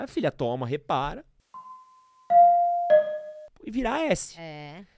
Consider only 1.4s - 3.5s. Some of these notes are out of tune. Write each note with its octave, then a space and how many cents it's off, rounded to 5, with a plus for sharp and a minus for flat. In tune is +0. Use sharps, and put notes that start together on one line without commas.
C6 -30
F5 -5
D#5 -35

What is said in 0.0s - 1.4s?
A filha toma, repara